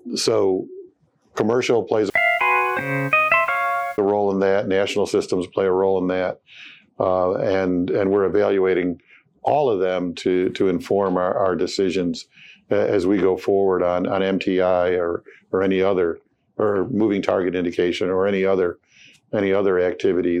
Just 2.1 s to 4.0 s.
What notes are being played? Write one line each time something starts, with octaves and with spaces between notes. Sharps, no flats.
E5 F5
F#4 B4 G#5 B5 C6
C#3 C#4 C5
D#5
E5 C6
C#5 F5 C#6 F6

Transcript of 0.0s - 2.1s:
so commercial plays